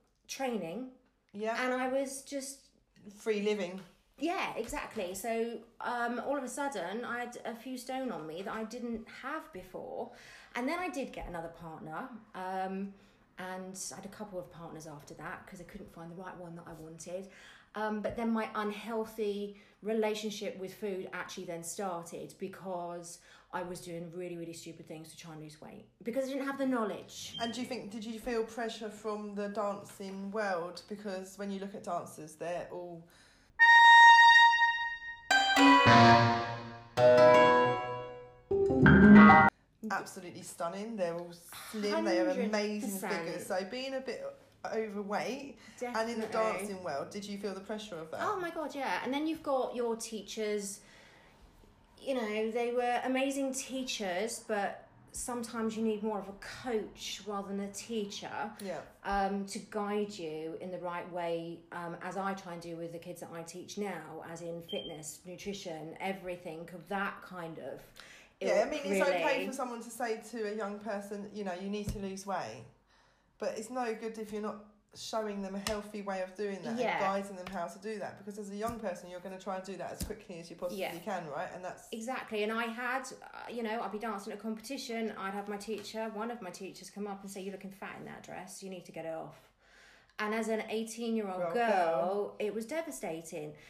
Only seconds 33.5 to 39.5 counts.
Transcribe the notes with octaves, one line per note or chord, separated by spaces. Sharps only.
A#5
G5
C#4 B4
A#2
B2
E4
C#5
G4
C4
D2 G3 G6
G#3
C#6 D#6 F6 F#6 A#6 B6
G5 A#5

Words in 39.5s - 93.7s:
absolutely stunning. They're all slim. They have amazing 100%. figures. So being a bit overweight and in the dancing world, did you feel the pressure of that? Oh my god, yeah. And then you've got your teachers, you know, they were amazing teachers, but sometimes you need more of a coach rather than a teacher Yeah. um, to guide you in the right way, um, as I try and do with the kids that I teach now, as in fitness, nutrition, everything of that kind of. Yeah, I mean, it's okay for someone to say to a young person, you know, you need to lose weight. But it's no good if you're not showing them a healthy way of doing that Yeah. and guiding them how to do that. Because as a young person, you're going to try and do that as quickly as you possibly Yeah. can, right? And that's Exactly, and I had, uh, you know, I'd be dancing at a competition. I'd have my teacher, one of my teachers, come up and say, "You're looking fat in that dress. You need to get it off." And as an eighteen-year-old girl, girl. it was devastating.